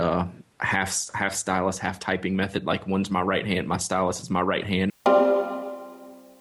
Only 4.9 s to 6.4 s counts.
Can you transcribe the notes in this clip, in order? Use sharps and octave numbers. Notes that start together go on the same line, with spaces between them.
G3 C4 F4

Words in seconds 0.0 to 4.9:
Uh, half half stylus, half typing method. Like one's my right hand, my stylus is my right hand.